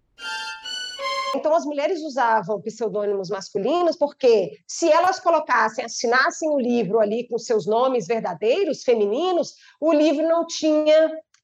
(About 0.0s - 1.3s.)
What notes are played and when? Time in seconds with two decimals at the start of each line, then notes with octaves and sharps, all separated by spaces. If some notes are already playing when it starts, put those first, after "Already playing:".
0.22 A5 F6 G6
0.64 F#6
0.98 C#5 C6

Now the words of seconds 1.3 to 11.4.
Então, as mulheres usavam pseudônimos masculinos porque, se elas colocassem, assinassem o livro ali com seus nomes verdadeiros, femininos, o livro não tinha